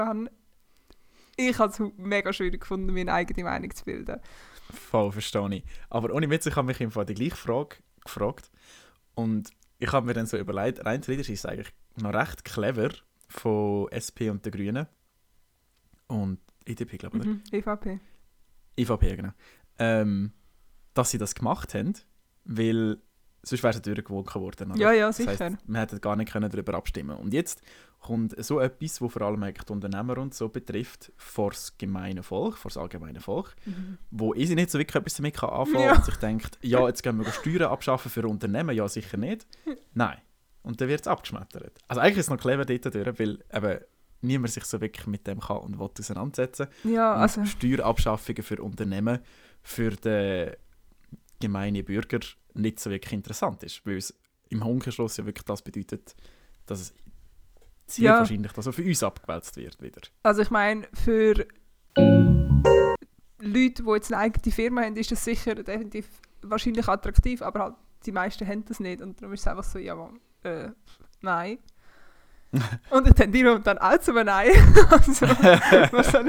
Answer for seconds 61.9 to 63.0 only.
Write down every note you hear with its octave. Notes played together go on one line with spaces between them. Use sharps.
A2 F3 C#4 F#6
C#2
C#2
G4 A#4 C5 C#5 A#5 F6